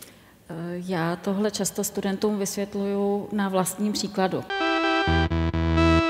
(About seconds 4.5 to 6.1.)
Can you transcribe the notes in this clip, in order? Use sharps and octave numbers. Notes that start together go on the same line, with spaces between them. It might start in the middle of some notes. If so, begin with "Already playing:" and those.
Already playing: G4
E4
G4
E2
E2
E2
E4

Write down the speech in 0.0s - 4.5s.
Já tohle často studentům vysvětluju na vlastním příkladu.